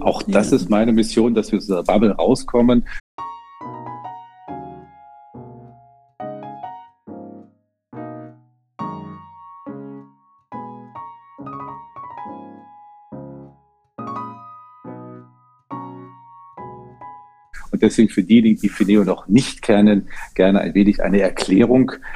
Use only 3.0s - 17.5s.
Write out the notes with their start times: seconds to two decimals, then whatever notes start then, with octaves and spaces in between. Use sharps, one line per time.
3.18 A#5 C#6
3.61 B2 A#3 D#4 B5
3.74 A#5
3.86 G#5 B5
4.04 F#5 A#5
4.48 D#2 C#3 F#3 C#4 F5 G#5
5.34 C#2 B2 A#3
6.20 C#3 G#3 D#4 D#5 F#5
6.43 F5 G#5
6.63 F#5 A#5
7.07 G#2 F3 A#3 C#4
7.93 B2 A#3 D#4
8.79 F#2 D#3 G#3 A#5 C#6
9.66 C#3 G#3 C#4
10.52 B2 G#3 B3 G#5 B5
10.95 A#5 C#6
11.38 C#2 C#3 G#3 C#4
11.46 D#6
11.53 C#6
11.60 B5 D#6
11.68 A#5 C#6
11.96 C#6
12.03 B5
12.10 A#5
12.17 G#5 B5
12.25 G#2 F3 A#3 C#4
13.12 C#2 C#3 F3
13.98 A#2 G#3 C#4 D#6
14.07 C#6
14.16 B5 D#6
14.84 B2 F#3 B3 D#4
15.71 B2 F#3 C#4 A#5 C#6
16.57 C#2 B2 F#3 B3 G#5 B5
17.01 G#5 B5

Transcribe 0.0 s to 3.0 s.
Auch das ja. ist meine Mission, dass wir aus dieser Bubble rauskommen.